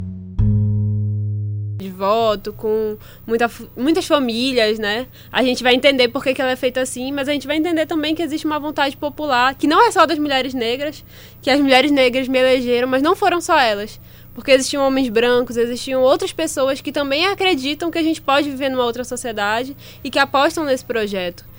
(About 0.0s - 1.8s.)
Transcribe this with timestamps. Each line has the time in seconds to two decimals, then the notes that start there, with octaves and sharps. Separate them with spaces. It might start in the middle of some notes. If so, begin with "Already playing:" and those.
Already playing: F#2
0.39 G#2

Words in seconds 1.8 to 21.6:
de voto, com muita, muitas famílias, né? A gente vai entender por que, que ela é feita assim, mas a gente vai entender também que existe uma vontade popular, que não é só das mulheres negras, que as mulheres negras me elegeram, mas não foram só elas. Porque existiam homens brancos, existiam outras pessoas que também acreditam que a gente pode viver numa outra sociedade e que apostam nesse projeto.